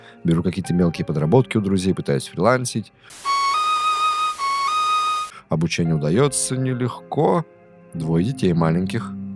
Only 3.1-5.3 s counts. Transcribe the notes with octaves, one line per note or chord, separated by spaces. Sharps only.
C#6
D#6
C#6
D#6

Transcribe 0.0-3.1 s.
Беру какие-то мелкие подработки у друзей, пытаюсь фрилансить.